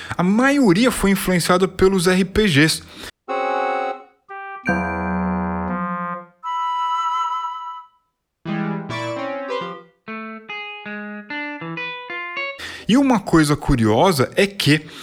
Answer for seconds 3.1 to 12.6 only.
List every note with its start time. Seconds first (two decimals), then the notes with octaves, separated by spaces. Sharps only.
3.29 C4 C#4 F#4 G#4 F#5 E6
4.29 G4
4.66 E2 F#3 G6 D7
5.69 F3
6.44 B5 E6
8.45 E3 G3 G#3
8.89 A#2 E4 D5 C#6 A6 D7
9.16 C4 C#4
9.48 G4 B4 C5
9.61 F3 G4
10.08 A3
10.50 G#4
10.86 G#3
11.30 D4
11.61 E3
11.77 B4
12.10 F4
12.37 C#5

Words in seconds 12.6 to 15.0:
E uma coisa curiosa é que